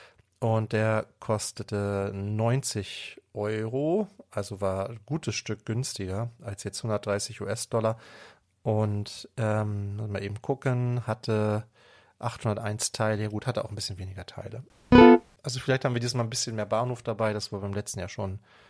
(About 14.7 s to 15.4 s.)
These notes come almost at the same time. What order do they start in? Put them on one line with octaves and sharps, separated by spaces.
B3 B4 A4 F4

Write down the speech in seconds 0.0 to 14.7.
und der kostete 90 Euro, also war ein gutes Stück günstiger als jetzt 130 US-Dollar und ähm, mal eben gucken, hatte 801 Teile. Gut, hatte auch ein bisschen weniger Teile.